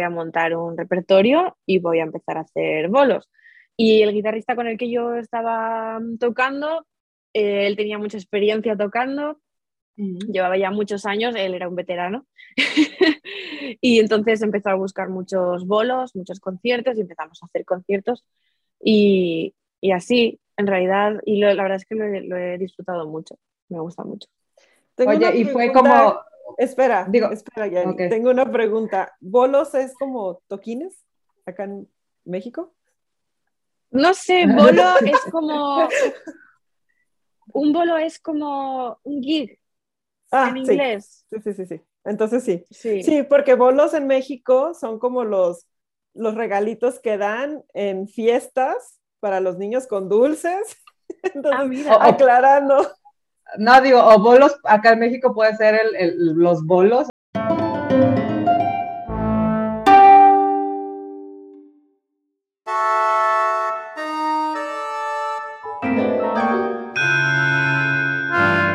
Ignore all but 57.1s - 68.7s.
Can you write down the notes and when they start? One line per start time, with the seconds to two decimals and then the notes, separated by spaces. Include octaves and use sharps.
57.35 A3
57.50 E4
57.62 A5
57.74 D4
57.90 C4
58.02 A#2
58.17 A3
58.29 D#4
58.46 F5
58.60 G5
59.08 A1 A3
59.86 D4 G4
62.67 F#4 A4 E5 A5
63.97 D#4 A#5
64.55 A4 D5 A5 E6
65.63 A4 G#5 B5
65.82 A2 A3 A#3 C4 F5 B6 D7 E7
65.96 G#3 D4 F#4 A4 B4 C5 E5
66.20 A3 A#5 E6
66.35 A#3 D5 G5 C#6 D#6 G6 G#6
66.51 F#4 G4
66.96 C#3 E4 F4 A4 F#6 G6 D#7
68.32 G2 E3 A3 F4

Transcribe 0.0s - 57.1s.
a montar un repertorio y voy a empezar a hacer bolos. Y el guitarrista con el que yo estaba tocando, eh, él tenía mucha experiencia tocando, llevaba ya muchos años, él era un veterano. y entonces empezó a buscar muchos bolos, muchos conciertos y empezamos a hacer conciertos y, y así, en realidad, y la verdad es que lo, he disfrutado mucho, me gusta mucho. Oye, y fue como... Espera, digo, espera, ya tengo una pregunta. ¿Bolos es como toquines acá en México? No sé, bolo es como... Un bolo es como un gig ah, en inglés. Sí, sí, sí, sí. Entonces sí. sí. porque bolos en México son como los, los regalitos que dan en fiestas para los niños con dulces. Entonces, ah, aclarando. No, digo, o bolos, acá en México puede ser el, los bolos,